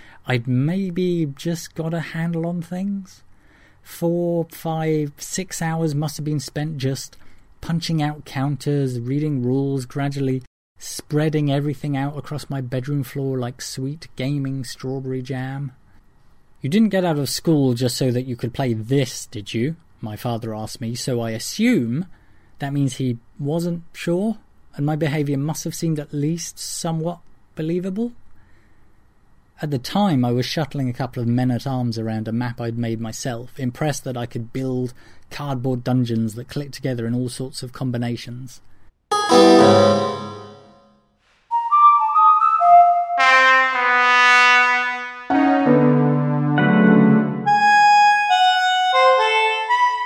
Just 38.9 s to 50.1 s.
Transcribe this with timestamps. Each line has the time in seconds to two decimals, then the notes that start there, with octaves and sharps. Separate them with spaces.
39.12 G#4
39.29 G3 B3 E4
39.59 G#2 C#3
41.51 A#5
41.71 D6
42.00 A5
42.14 D#6
42.40 E6
42.60 F5
43.18 C4
43.74 B3
45.30 C#4 D#4 F#5
45.66 D3 B3
46.58 C#3 F#3 A3 B4 F#5
47.47 G#5
48.31 F#5
48.93 C5
49.19 A4
49.69 B5